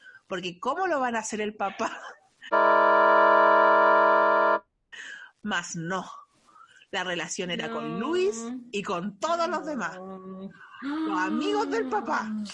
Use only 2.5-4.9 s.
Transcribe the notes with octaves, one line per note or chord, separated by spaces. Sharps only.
G#3 E4 A#4 D5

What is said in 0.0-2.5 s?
porque ¿cómo lo van a hacer el papá?